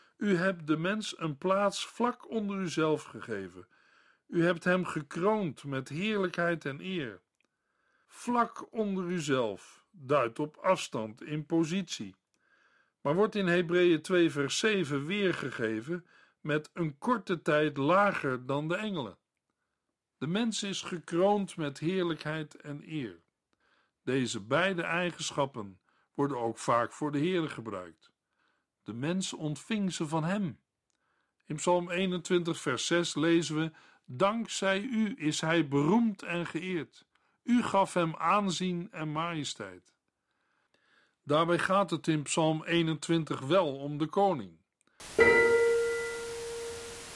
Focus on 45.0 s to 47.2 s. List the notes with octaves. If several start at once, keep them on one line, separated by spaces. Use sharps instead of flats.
A#4 B6